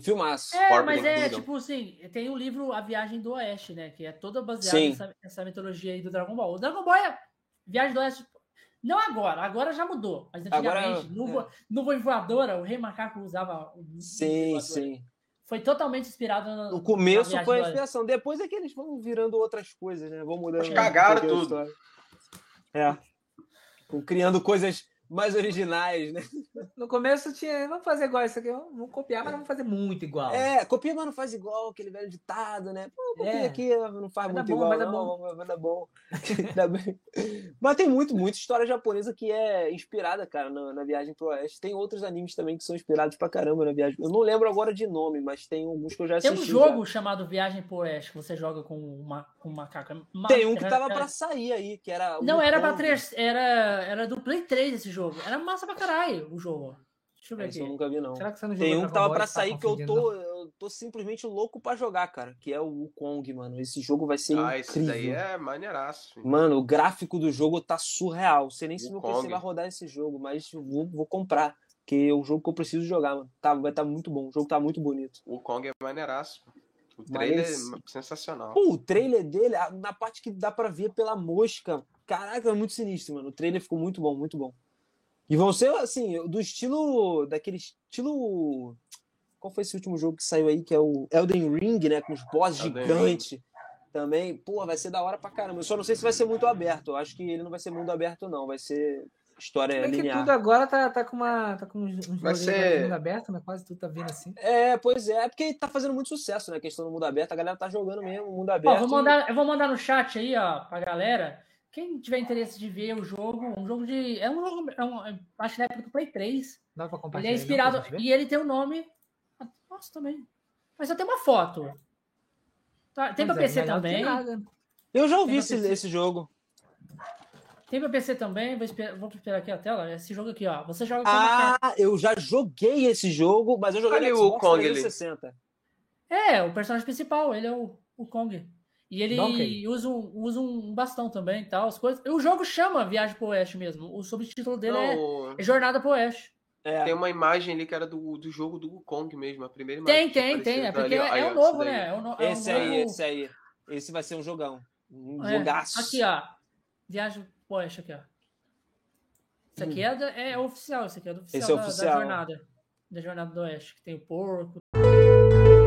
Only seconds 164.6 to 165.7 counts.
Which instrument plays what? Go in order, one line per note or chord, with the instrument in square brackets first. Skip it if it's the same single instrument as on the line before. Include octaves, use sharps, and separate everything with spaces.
[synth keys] A1 A2 A4
B4
A4
A1 A2 B4
A1 A2 B4
A4